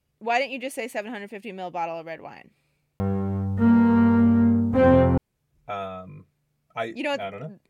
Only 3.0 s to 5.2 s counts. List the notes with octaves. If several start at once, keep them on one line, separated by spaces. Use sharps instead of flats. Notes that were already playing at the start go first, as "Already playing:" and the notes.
Already playing: G2
G2 A#3
F2 C3 C4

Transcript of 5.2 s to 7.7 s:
Um. I You know, I don't know.